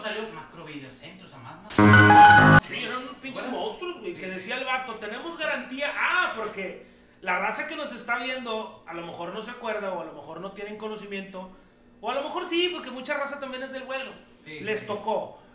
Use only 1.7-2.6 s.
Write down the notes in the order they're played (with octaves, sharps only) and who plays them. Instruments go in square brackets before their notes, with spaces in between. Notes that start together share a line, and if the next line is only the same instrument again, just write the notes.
[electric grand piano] G#2
F#6
G#5
F#6
G#1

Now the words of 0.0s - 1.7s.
salió Macro Videocentros, a más, ¿no?